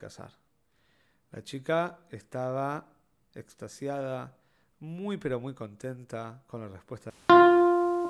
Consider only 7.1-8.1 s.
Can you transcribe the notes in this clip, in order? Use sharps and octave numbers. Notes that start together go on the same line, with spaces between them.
F4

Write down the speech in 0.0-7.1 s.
casar. La chica estaba extasiada, muy pero muy contenta con la respuesta